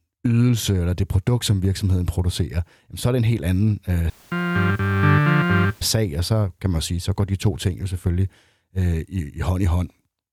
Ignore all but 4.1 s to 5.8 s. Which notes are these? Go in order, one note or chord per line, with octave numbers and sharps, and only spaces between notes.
F3
G2
G2
D3
F3
G2